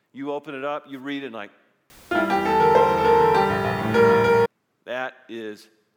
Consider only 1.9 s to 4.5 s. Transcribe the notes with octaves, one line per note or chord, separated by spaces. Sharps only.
F4
G3 E4
E2 G4
E2 A4
D3 A#4
G3 C5
E2
A4
E2 A#4
D3
G3 G4
A#1
A#1
A2
G3 A#4
A#1
A#4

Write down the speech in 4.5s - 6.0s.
that is